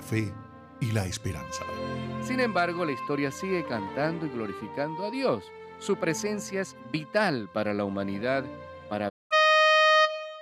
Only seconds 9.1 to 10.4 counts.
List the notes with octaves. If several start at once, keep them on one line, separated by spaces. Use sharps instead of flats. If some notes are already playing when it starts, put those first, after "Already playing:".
D#5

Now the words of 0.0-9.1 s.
fe y la esperanza. Sin embargo, la historia sigue cantando y glorificando a Dios. Su presencia es vital para la humanidad, para